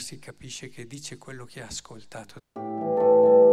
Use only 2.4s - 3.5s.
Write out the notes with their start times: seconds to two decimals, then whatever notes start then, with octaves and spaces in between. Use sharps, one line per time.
2.56 A2 G4
2.77 E3 G3
2.97 A2 A4 B4
3.23 E3 G3